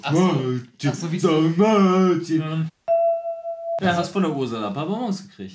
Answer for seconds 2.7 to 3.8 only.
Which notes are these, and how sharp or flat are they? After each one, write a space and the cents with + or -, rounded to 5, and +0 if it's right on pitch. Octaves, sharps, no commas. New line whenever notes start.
E5 +30